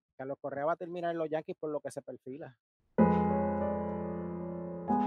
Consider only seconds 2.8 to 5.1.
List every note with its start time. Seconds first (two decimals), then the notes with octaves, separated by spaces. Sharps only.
2.98 F2 F3 G#3 B4
3.30 C#5
3.61 D5
4.88 G#3 B3 G#5